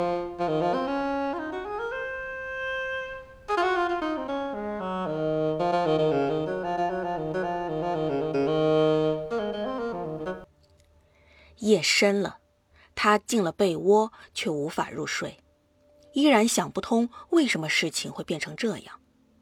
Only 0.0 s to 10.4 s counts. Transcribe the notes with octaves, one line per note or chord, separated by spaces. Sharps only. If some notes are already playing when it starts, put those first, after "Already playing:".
Already playing: F3
F3
D#3
F3
C4
C#4
F4
D#4
F#4
G#4
A#4
C5
G#4
F4
F#4
F4
F4
D#4
C4
C#4
G#3
F#3
D#3
F3
F3
D#3
D#3
C#3
D#3
F#3
F3
F3
F#3
F3
D#3
F#3
F3
D#3
F3
D#3
C#3
D#3
C#3
D#3
A#3
G#3
G#3
C4
A#3
F3
D#3
D#3
F#3